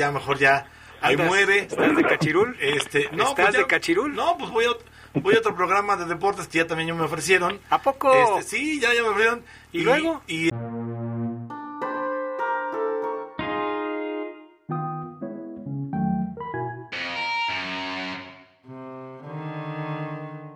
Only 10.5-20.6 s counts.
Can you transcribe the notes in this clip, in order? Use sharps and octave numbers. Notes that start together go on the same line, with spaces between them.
A#2
D4
D4 C5 G5 B5
A#4 G5 D6
E4 A4
A#4 C#6
D#4 F4 G#4
D#3 B3 F4 G5 D#6
G#3 B3 E4 C#5
C#3 C#4
E2 D#3 F3 F#3 A3 G5
A#4 B5
B2 E4 F#4 G#5 G#6
F2
A#4
F#2
C3
D3 D#3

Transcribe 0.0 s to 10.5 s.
ya mejor ya ahí muere. ¿Estás de cachirul? Este, no, ¿Estás pues ya- de cachirul? No, pues voy a, voy a otro programa de deportes que ya también me ofrecieron. ¿A poco? Este, sí, ya, ya me ofrecieron. ¿Y, luego? y